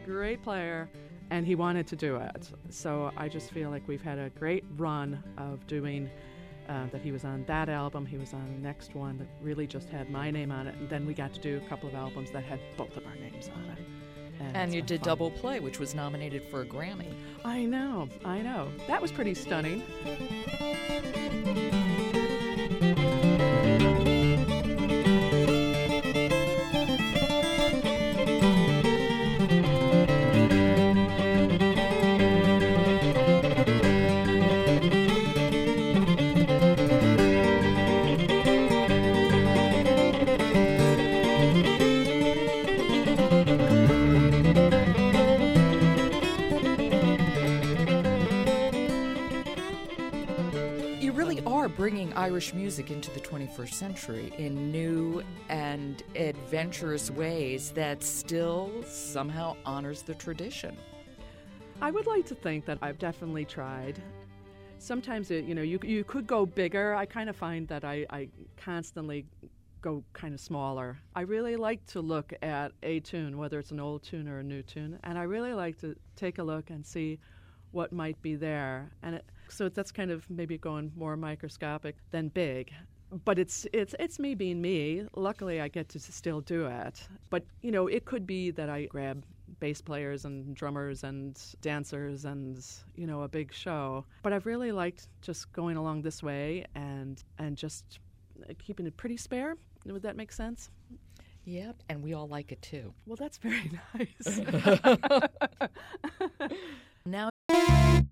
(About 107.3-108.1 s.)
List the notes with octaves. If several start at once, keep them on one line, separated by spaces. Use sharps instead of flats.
E4 F4
C#2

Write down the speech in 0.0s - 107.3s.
great player, and he wanted to do it. So I just feel like we've had a great run of doing uh, that he was on that album. He was on the next one that really just had my name on it. And then we got to do a couple of albums that had both of our names on it. And, and you did fun. Double Play, which was nominated for a Grammy. I know, I know. That was pretty stunning. Irish music into the 21st century in new and adventurous ways that still somehow honors the tradition. I would like to think that I've definitely tried. Sometimes it, you know, you you could go bigger. I kind of find that I, I constantly go kind of smaller. I really like to look at a tune, whether it's an old tune or a new tune, and I really like to take a look and see what might be there. And it, so that's kind of maybe going more microscopic than big. But it's it's it's me being me. Luckily, I get to still do it. But you know, it could be that I grab bass players and drummers and dancers and you know a big show. But I've really liked just going along this way and and just uh, keeping it pretty spare. Would that make sense? Yep, and we all like it too. Well, that's very nice. now